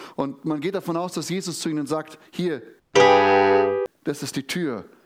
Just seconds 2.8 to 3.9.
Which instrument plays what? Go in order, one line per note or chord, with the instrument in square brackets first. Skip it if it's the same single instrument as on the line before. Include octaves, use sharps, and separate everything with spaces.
[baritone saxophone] G2 [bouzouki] G4 G#4 [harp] B4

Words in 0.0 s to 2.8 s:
Und man geht davon aus, dass Jesus zu ihnen sagt, hier,